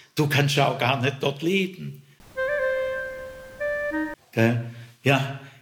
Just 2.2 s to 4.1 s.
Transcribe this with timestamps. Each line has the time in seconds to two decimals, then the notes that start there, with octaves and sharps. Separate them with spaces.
2.37 C5
2.48 D5
2.59 C5
3.60 D5
3.92 D#4